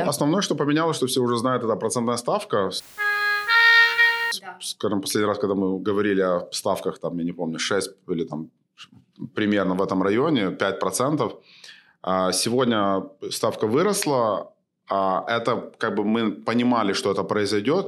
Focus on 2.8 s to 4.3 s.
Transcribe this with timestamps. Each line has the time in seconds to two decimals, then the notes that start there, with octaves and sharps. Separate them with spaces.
2.99 G#4
3.48 A#4
3.98 A#4